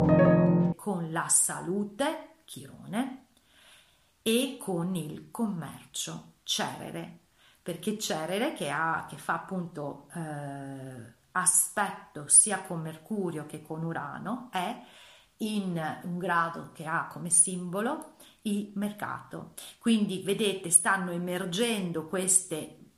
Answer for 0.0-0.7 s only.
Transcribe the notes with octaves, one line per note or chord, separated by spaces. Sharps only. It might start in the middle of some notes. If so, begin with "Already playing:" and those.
Already playing: F1 F2 D#3
D#5
C#5
D#5